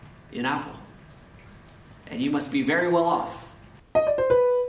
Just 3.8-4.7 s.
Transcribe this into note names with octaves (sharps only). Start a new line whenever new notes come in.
D#5
D5
C5
B4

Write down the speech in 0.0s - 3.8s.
in Apple. and you must be very well off